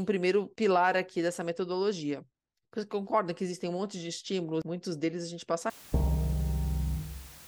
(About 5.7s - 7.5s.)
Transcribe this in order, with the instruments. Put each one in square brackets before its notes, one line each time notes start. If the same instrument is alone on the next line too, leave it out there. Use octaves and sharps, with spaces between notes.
[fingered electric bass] F#1 C2 D#3